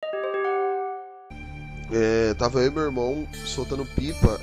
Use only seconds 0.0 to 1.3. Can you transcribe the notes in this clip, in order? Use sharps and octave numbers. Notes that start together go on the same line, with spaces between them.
D#5
G4
C5
G4
F#5